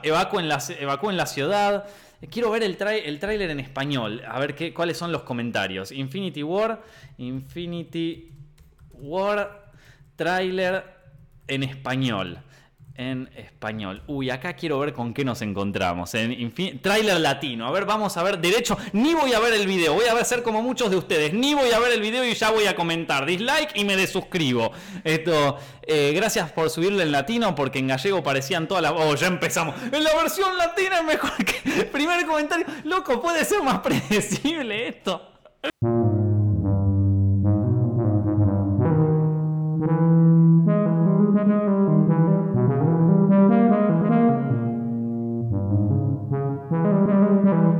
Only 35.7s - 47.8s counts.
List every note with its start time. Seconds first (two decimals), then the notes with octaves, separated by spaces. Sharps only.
35.82 A#2
36.02 G#2
36.53 E2
36.62 G2
37.43 G#2
37.64 B2
37.84 A#2
37.96 A#2
38.04 G#2
38.24 G#2
38.38 G#2
38.45 G2
38.78 B2
38.85 E3
38.91 D#3
39.80 D#3
39.86 E3
40.66 G#3
40.86 E3
41.06 G3
41.20 G#3
41.34 G#3
41.47 G#3
41.67 G3
41.88 D#3
42.08 E3
42.28 G3
42.54 B2
42.67 C#3
42.81 D#3
42.88 E3
43.09 G3
43.29 G3
43.49 A#3
43.69 G#3
43.90 E3
44.02 G#3
44.09 A#3
44.29 C#3
44.50 A#2
45.50 G2
45.71 G#2
45.91 C#3
46.31 C#3
46.71 E3
46.85 G#3
46.92 G3
47.05 G#3
47.12 G3
47.22 G#3
47.32 G3
47.44 G3
47.52 E3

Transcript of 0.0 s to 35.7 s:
Evacúen la, evacúen la ciudad. Quiero ver el, trai- el tráiler en español, a ver qué, cuáles son los comentarios. Infinity War, Infinity War, tráiler en español. En español. Uy, acá quiero ver con qué nos encontramos. En tráiler latino. A ver, vamos a ver. Derecho, ni voy a ver el video. Voy a ser como muchos de ustedes. Ni voy a ver el video y ya voy a comentar. Dislike y me desuscribo. Esto, eh, gracias por subirlo en latino porque en gallego parecían todas las. Oh, ya empezamos. En la versión latina es mejor que. Primer comentario. Loco, puede ser más predecible esto.